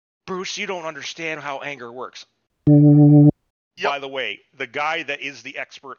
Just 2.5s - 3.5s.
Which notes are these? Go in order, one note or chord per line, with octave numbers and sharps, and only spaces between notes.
D3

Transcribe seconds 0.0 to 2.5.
Bruce, you don't understand how anger works.